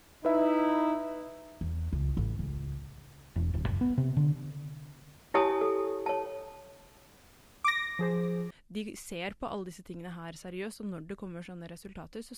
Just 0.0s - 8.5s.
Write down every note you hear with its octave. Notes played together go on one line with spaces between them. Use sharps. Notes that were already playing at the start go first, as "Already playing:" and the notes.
D#4 E4 B4 E5
E2
C#2
A1
C#2
E1
D1
F#1
B3
C3
D3
E4 G4 C#5 G#5 A5 D#6
A4
C#5 A5
D6 A#6
F3 G#4 C5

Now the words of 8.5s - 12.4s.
de ser på alle disse tingene her seriøst, og når det kommer sånne resultater, så